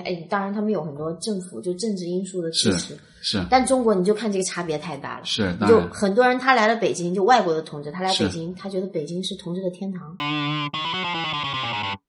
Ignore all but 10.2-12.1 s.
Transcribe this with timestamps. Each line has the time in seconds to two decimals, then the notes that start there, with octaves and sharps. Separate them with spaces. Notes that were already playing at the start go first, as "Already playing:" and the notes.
Already playing: D3
10.74 D#3
10.85 E3
10.94 F#3
11.04 F3
11.14 E3
11.24 D#3
11.33 D3
11.44 C#3
11.54 C3
11.63 A#2
11.73 G#2
11.83 G2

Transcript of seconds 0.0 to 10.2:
哎，当然他们有很多政府就政治因素的支持，是但中国你就看这个差别太大了。是，就很多人他来了北京，就外国的同志，他来北京，他觉得北京是同志的天堂。